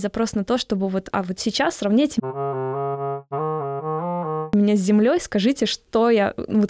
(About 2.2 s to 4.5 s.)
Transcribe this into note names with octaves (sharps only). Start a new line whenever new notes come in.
C3
C#3
C3
C#3
C#3
C#3
D#3
C#3
D#3
F3
D#3